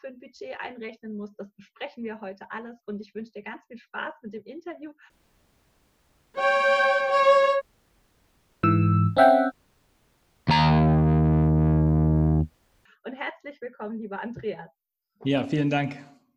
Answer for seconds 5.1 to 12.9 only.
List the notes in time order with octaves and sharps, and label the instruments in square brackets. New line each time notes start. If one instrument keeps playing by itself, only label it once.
[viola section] C#5 G5
C#5
[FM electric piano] G#2 E3 E6
C4 C#4 E5 F#5 G5
[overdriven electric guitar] D#2 A#5